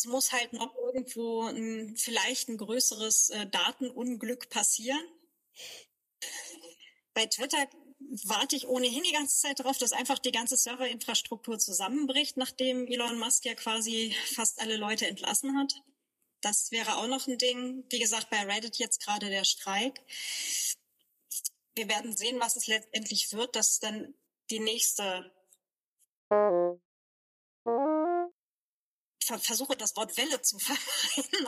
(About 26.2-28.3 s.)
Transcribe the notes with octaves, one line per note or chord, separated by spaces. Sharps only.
G#3
F3
A#3
C#4
D#4
F4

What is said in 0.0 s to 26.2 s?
muss halt noch irgendwo ein, vielleicht ein größeres äh, Datenunglück passieren. Bei Twitter warte ich ohnehin die ganze Zeit darauf, dass einfach die ganze Serverinfrastruktur zusammenbricht, nachdem Elon Musk ja quasi fast alle Leute entlassen hat. Das wäre auch noch ein Ding. Wie gesagt, bei Reddit jetzt gerade der Streik. Wir werden sehen, was es letztendlich wird, dass dann die nächste